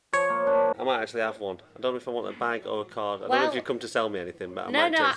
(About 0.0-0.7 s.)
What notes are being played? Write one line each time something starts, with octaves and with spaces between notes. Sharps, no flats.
F3 C#5
A#3
D4